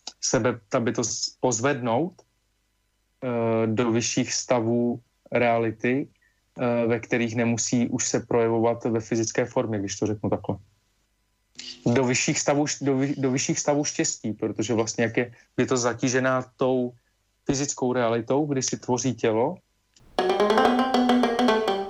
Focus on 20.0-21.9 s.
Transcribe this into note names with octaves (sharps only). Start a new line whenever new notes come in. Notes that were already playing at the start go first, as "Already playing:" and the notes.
F#3
G3
G#3
A3
C4
B3
C4
B3
B3
A#3
B3
A3
G3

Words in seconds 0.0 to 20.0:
sebe ta bytost pozvednout e, do vyšších stavů reality, eh, ve kterých nemusí už se projevovat ve fyzické formě, když to řeknu takhle. Do vyšších stavů, do, vy, do vyšších stavů štěstí, protože vlastně jak je, je to zatížená tou fyzickou realitou, kdy si tvoří tělo,